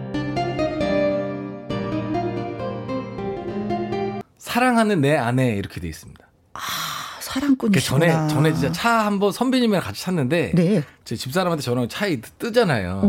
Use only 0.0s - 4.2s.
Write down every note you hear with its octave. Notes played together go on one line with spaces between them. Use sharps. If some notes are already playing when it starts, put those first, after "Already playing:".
Already playing: C3 G3 A#3
D4 D5
F4 F5
D#4 D#5
C3 G3 A#3 D4 D5
A#2 G3 A#3 D4 D5
D#4 D#5
F4 F5
D4 D5
A#2 G3 A#3 C4 C5
C4 C5
G3 G4
F4
A#2 G3 G#3 G4
F4 F5
G4 G5